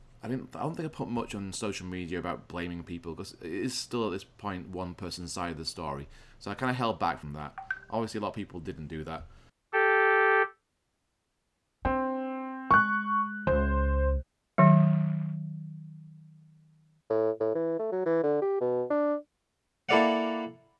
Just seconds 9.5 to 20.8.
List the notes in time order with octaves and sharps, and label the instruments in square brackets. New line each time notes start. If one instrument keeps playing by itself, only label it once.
[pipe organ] G4 A4
[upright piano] C4 [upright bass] D4
[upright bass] G#3 [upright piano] C#6 F#6
[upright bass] C#2 [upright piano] C5
[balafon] D#3 F#3
[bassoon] A2
A2
E3
A3
F#3
E3
D3
G4
B2
D4
[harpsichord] A#3 E4 A4 D5 F5 F#5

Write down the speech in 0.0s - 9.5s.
I didn't, I don't think I put much on social media about blaming people because it is still at this point one person's side of the story. So I kind of held back from that. Obviously, a lot of people didn't do that,